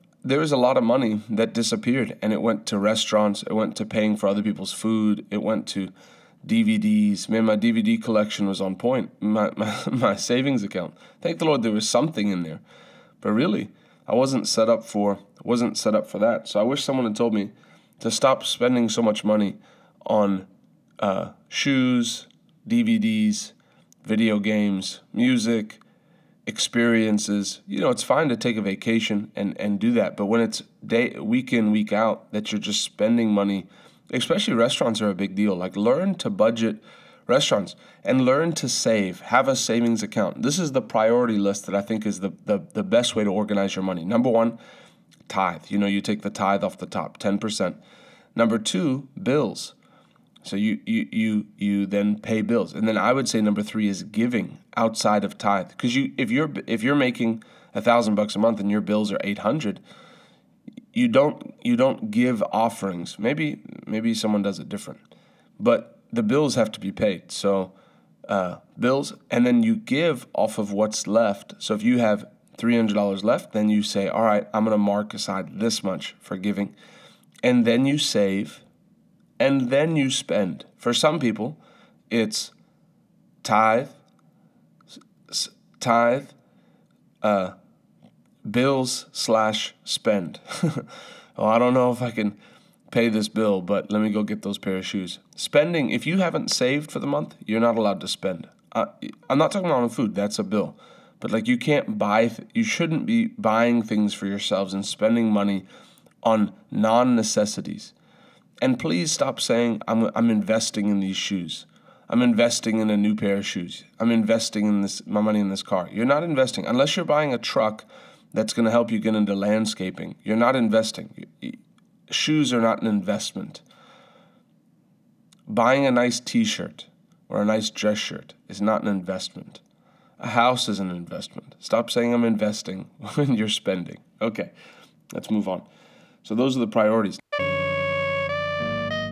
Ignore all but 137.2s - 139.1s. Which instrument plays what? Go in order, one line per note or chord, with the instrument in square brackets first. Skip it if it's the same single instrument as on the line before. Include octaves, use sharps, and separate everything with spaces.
[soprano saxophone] D5
[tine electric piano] F#2 D3 F3 [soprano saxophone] C#5
[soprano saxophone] D5
[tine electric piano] A1 G#2 D#3 F#3 A#3
[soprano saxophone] D#5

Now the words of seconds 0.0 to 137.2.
there was a lot of money that disappeared, and it went to restaurants. It went to paying for other people's food. It went to DVDs. Man, my DVD collection was on point. My, my, my savings account. Thank the Lord there was something in there. But really, I wasn't set up for wasn't set up for that. So I wish someone had told me to stop spending so much money on uh, shoes, DVDs, video games, music, experiences. You know, it's fine to take a vacation and, and do that, but when it's day week in, week out, that you're just spending money, especially restaurants are a big deal. Like learn to budget restaurants and learn to save. Have a savings account. This is the priority list that I think is the, the, the best way to organize your money. Number one, tithe. You know, you take the tithe off the top, 10%. Number two, bills. So you you you you then pay bills, and then I would say number three is giving outside of tithe, because you if you're if you're making a thousand bucks a month and your bills are eight hundred, you don't you don't give offerings. Maybe maybe someone does it different, but the bills have to be paid. So uh, bills, and then you give off of what's left. So if you have three hundred dollars left, then you say, all right, I'm going to mark aside this much for giving, and then you save and then you spend. For some people, it's tithe, tithe, uh, bills slash spend. oh, I don't know if I can pay this bill, but let me go get those pair of shoes. Spending, if you haven't saved for the month, you're not allowed to spend. Uh, I'm not talking about on food, that's a bill. But like you can't buy, th- you shouldn't be buying things for yourselves and spending money on non necessities. And please stop saying, I'm, I'm investing in these shoes. I'm investing in a new pair of shoes. I'm investing in this my money in this car. You're not investing unless you're buying a truck that's going to help you get into landscaping. You're not investing. Shoes are not an investment. Buying a nice t-shirt or a nice dress shirt is not an investment. A house is an investment. Stop saying I'm investing when you're spending. Okay. Let's move on. So those are the priorities.